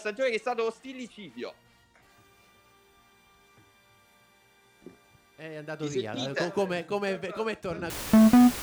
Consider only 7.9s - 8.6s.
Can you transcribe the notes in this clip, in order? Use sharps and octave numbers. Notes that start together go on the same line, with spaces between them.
A3
B3